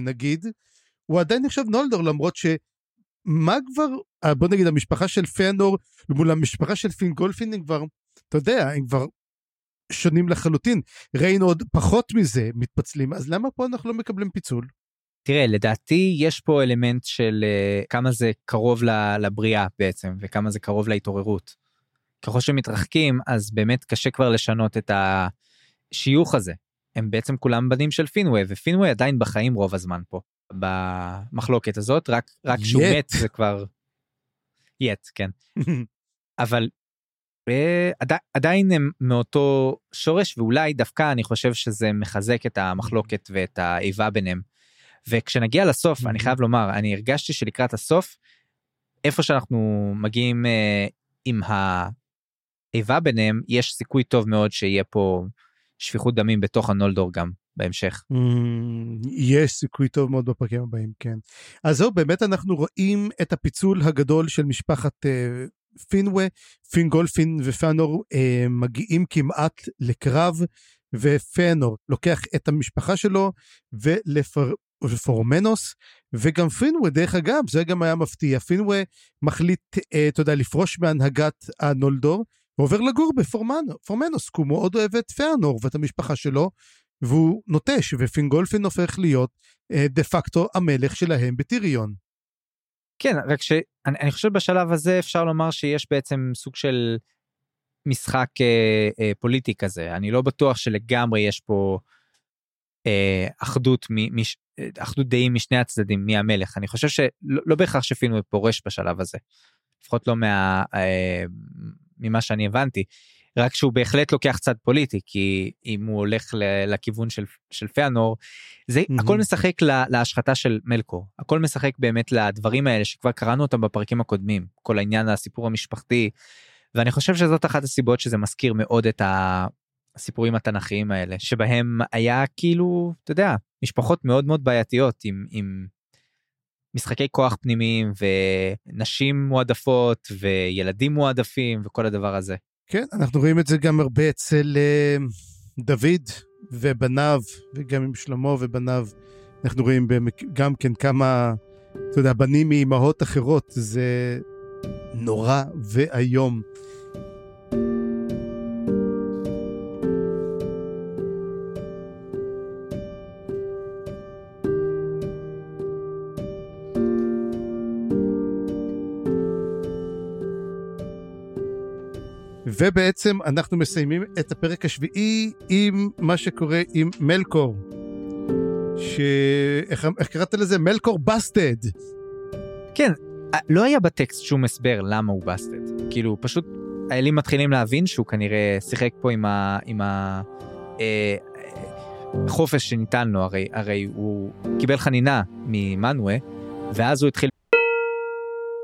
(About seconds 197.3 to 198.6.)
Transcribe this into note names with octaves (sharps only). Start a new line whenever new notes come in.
A#4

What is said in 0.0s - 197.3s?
נגיד, הוא עדיין נחשב נולדור למרות שמה כבר, אה, בוא נגיד המשפחה של פיאנור מול המשפחה של פינגולפין הם כבר, אתה יודע, הם כבר שונים לחלוטין. ראינו עוד פחות מזה מתפצלים, אז למה פה אנחנו לא מקבלים פיצול? תראה לדעתי יש פה אלמנט של uh, כמה זה קרוב לבריאה בעצם וכמה זה קרוב להתעוררות. ככל שמתרחקים אז באמת קשה כבר לשנות את השיוך הזה. הם בעצם כולם בנים של פינווי ופינווי עדיין בחיים רוב הזמן פה במחלוקת הזאת רק רק כשהוא יט. מת זה כבר. יט כן אבל אה, עדי, עדיין הם מאותו שורש ואולי דווקא אני חושב שזה מחזק את המחלוקת ואת האיבה ביניהם. וכשנגיע לסוף אני חייב לומר אני הרגשתי שלקראת הסוף איפה שאנחנו מגיעים אה, עם האיבה ביניהם יש סיכוי טוב מאוד שיהיה פה שפיכות דמים בתוך הנולדור גם בהמשך. Mm, יש סיכוי טוב מאוד בפרקים הבאים, כן. אז זהו, באמת אנחנו רואים את הפיצול הגדול של משפחת אה, פינווה, פינגולפין ופאנור אה, מגיעים כמעט לקרב, ופאנור לוקח את המשפחה שלו ולפר... לפורמנוס וגם פינווה דרך אגב זה גם היה מפתיע פינווה מחליט אה, אתה יודע לפרוש מהנהגת הנולדור ועובר לגור בפורמנוס כי הוא מאוד אוהב את פאנור ואת המשפחה שלו והוא נוטש ופינגולפין הופך להיות אה, דה פקטו המלך שלהם בטיריון. כן רק שאני אני חושב בשלב הזה אפשר לומר שיש בעצם סוג של משחק אה, אה, פוליטי כזה. אני לא בטוח שלגמרי יש פה אה, אחדות מ, מש, אה, אחדות דעים משני הצדדים מי המלך. אני חושב שלא לא בהכרח שפינו פורש בשלב הזה. לפחות לא מה, אה, ממה שאני הבנתי רק שהוא בהחלט לוקח צד פוליטי כי אם הוא הולך לכיוון של, של פיאנור זה מהמם. הכל משחק לה, להשחתה של מלקור הכל משחק באמת לדברים האלה שכבר קראנו אותם בפרקים הקודמים כל העניין הסיפור המשפחתי ואני חושב שזאת אחת הסיבות שזה מזכיר מאוד את הסיפורים התנכיים האלה שבהם היה כאילו אתה יודע משפחות מאוד מאוד בעייתיות עם עם משחקי כוח פנימיים ונשים מועדפות וילדים מועדפים וכל הדבר הזה. כן אנחנו רואים את זה גם הרבה אצל אה, דוד ובניו וגם עם שלמה ובניו אנחנו רואים גם כן כמה אתה יודע בנים מאימהות אחרות זה נורא ואיום. ובעצם אנחנו מסיימים את הפרק השביעי עם מה שקורה עם מלקור. ש... איך, איך קראת לזה? מלקור בסטד. כן לא היה בטקסט שום הסבר למה הוא בסטד כאילו פשוט האלים מתחילים להבין שהוא כנראה שיחק פה עם ה... עם ה... אה, חופש שניתן לו הרי הרי הוא קיבל חנינה ממנווה ואז הוא התחיל